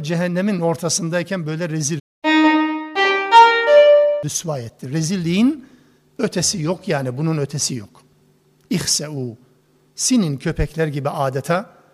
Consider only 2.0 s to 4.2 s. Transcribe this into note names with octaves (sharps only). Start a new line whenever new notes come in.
D#4
G4
A#4
D5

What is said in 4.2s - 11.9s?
rüsva etti. Rezilliğin ötesi yok yani bunun ötesi yok. İhse'u sinin köpekler gibi adeta